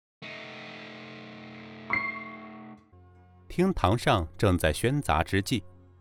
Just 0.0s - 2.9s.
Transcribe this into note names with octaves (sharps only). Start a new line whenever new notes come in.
A3 D#4
C#6 C7